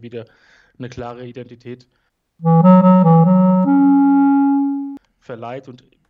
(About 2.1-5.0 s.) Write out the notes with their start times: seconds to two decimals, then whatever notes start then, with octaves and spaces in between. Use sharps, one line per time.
2.42 E3
2.63 F#3
2.83 F#3
3.04 E3
3.25 F#3
3.66 C#4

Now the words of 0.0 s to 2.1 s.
wieder eine klare Identität